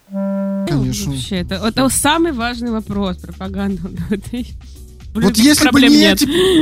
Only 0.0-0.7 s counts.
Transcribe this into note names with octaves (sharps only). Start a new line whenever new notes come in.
G3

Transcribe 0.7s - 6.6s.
Конечно. Вообще, это, это самый важный вопрос, пропаганда. Вот если бы не эти